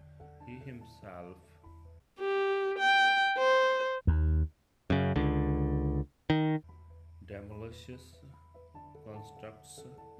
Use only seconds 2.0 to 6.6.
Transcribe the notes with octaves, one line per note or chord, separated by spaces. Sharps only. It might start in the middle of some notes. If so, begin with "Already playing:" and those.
G4
G5
C5
D#2
F#2 C#3
C#2 D3
D#3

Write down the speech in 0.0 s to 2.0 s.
He himself